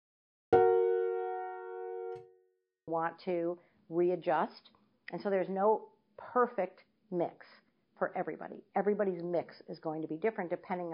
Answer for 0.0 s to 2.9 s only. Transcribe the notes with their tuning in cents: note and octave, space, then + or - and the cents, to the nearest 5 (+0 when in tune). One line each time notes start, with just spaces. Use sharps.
F#4 +0 A#4 -15 F#5 +0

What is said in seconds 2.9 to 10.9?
want to readjust. And so there's no perfect mix for everybody. Everybody's mix is going to be different depending